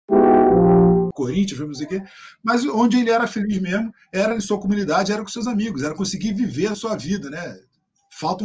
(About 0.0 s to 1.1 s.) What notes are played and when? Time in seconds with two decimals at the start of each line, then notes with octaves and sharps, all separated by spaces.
0.12 G#3 B3 D#4 E4 F#4 G4
0.50 A#1 F3 G4